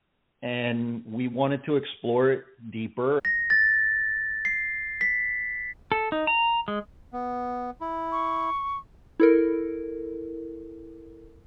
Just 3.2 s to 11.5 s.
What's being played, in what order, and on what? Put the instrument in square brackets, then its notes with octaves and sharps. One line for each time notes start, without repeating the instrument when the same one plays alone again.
[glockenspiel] A#6
A6
C7
B6
[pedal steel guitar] A4
D#4
A#5
G#3
[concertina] B3
E4
[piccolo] C#6
[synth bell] E4 A4 A#4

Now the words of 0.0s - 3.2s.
and we wanted to explore it deeper.